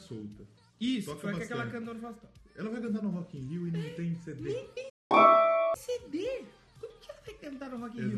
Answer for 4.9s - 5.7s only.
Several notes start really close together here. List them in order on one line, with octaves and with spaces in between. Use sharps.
C#6 D6 E5